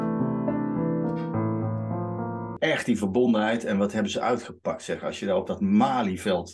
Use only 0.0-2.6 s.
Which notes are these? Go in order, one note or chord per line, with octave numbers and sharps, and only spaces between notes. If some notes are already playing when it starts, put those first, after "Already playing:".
Already playing: C3 E3 A3 D4
C3
D4
E3
A#3
A2
A2
F3
A#3